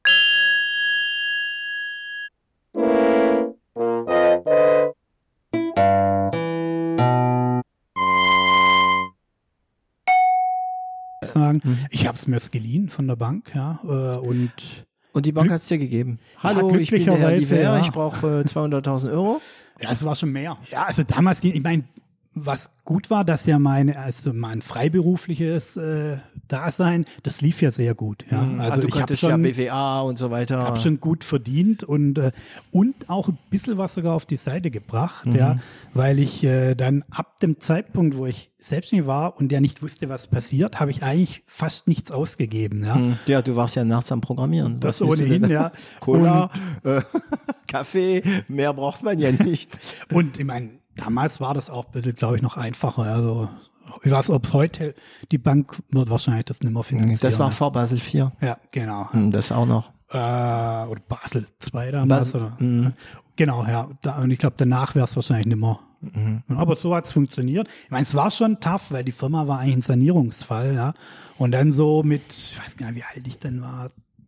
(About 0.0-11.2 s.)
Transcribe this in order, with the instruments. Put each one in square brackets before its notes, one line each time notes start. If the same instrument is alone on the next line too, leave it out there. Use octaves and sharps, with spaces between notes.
[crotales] G#6 F7 G7
[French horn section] A3 A#3 C#4 E4 B4
A#2 A#3
F2 F3 B4 D#5
D3 B4 C5 D#5
[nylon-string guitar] E4
G2
E3
B2
[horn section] F#2 B5 C6
[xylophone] F#5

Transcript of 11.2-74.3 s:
ich sagen. Ich habe es mir jetzt geliehen von der Bank, ja. Äh, und Und die Bank hat's dir gegeben. Hallo, ich bin der Herr glücklicherweise, Liver, ja. ich brauche äh, 200.000 Euro. ja, es war schon mehr. Ja, also damals ging, ich meine, was gut war, dass ja meine, also mein freiberufliches äh, Dasein, das lief ja sehr gut. Ja. Also Also du ich habe konntest ja schon, BWA und so weiter. hab schon gut verdient und äh, und auch ein bisschen was sogar auf die Seite gebracht, ja, weil ich äh, dann ab dem Zeitpunkt, wo ich selbstständig war und der nicht wusste, was passiert, habe ich eigentlich fast nichts ausgegeben, ja. Hm. Ja, du warst ja nachts am Programmieren. Das ohnehin, ja. Cola, äh, Kaffee, mehr braucht man ja nicht. Und ich meine, damals war das auch ein bisschen, glaube ich, noch einfacher. Also ich weiß, ob es heute die Bank wird wahrscheinlich das nicht mehr finanzieren. Das war vor Basel 4. ja genau. Hm, Das auch noch. Äh, oder Basel 2 damals. Basel, oder, mhm. Genau, ja. Da, und ich glaube, danach wäre es wahrscheinlich nicht mehr. Mhm. Aber so hat's funktioniert. Ich meine, es war schon tough, weil die Firma war eigentlich ein Sanierungsfall, ja. Und dann so mit, ich weiß gar nicht, wie alt ich denn war,